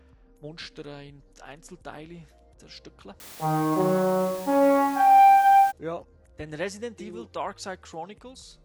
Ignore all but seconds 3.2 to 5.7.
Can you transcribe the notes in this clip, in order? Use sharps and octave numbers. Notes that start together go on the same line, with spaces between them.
D#3
F#3
C#4
G5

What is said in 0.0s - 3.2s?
Monster in Einzelteile zerstückeln.